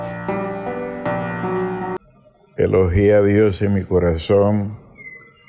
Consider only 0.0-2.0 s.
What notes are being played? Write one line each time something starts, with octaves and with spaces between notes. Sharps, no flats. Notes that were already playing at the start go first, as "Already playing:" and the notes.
Already playing: A#1
G3
B3
A#1
F#3
F#3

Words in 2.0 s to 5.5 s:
elogié a Dios en mi corazón